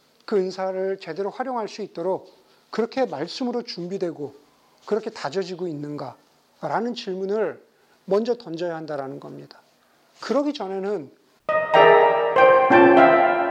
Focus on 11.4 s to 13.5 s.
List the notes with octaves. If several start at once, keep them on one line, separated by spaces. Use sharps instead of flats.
D#5
G#4 A#4 D5 E5 G5 A#5
C5 G5
C#4 F4 G5 A5
E5 F5 G5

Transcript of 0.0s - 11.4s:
그 은사를 제대로 활용할 수 있도록 그렇게 말씀으로 준비되고 그렇게 다져지고 있는가? 라는 질문을 먼저 던져야 한다라는 겁니다. 그러기 전에는